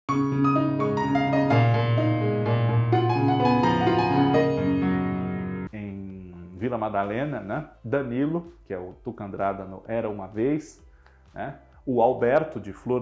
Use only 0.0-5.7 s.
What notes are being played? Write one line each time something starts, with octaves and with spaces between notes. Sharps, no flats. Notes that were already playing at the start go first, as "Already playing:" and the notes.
C#3 C#6
C#3
D#6
D#4
G#3 C#6
A#5
C#3
F5
C#3
D#5
A#2 F5
A#2
D#4
G#3
A#2
A#2
F4 F#5
G#5
C#3
F#5
B3
G#5
F3 A#5
F#5
F4
G#5
C#3
F#5
A#3 D#5
F#2
F#3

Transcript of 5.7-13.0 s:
em, Vila Madalena, né? Danilo, que é o Tucandrada no Era Uma Vez, né? o Alberto de Flor